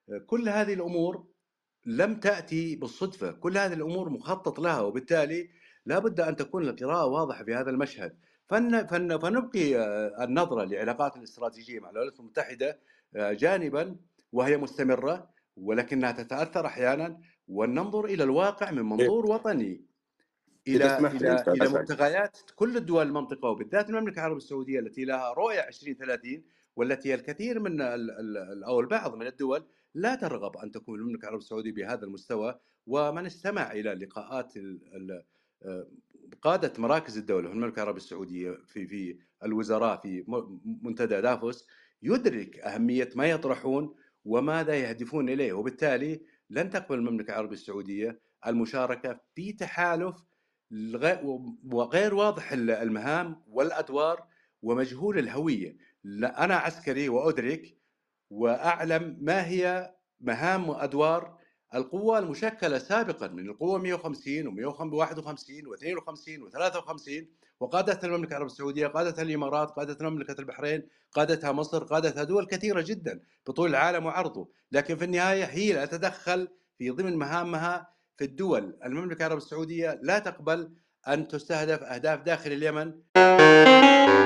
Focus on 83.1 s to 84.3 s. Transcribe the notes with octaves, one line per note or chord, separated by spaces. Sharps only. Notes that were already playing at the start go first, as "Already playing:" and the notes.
F#3
D#3
C4
C#4
G2